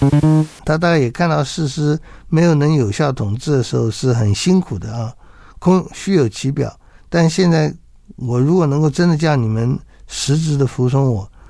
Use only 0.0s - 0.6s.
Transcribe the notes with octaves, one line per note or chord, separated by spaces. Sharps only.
C#3
D3
D#3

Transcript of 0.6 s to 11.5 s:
他大概也看到事实没有能有效统治的时候是很辛苦的啊，空虚有其表。但现在我如果能够真的叫你们实质的服从我，